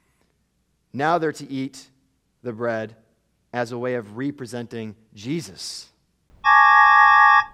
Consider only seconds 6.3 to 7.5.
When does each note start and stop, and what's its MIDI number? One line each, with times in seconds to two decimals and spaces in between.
6.45 7.39 80
6.45 7.39 81
6.45 7.39 85
6.45 7.39 86
6.45 7.39 92
6.45 7.39 94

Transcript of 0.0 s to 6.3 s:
now they're to eat the bread as a way of representing Jesus